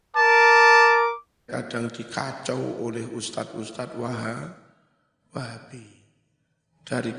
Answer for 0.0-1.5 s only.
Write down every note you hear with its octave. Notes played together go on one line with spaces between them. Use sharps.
A#4 A5 D6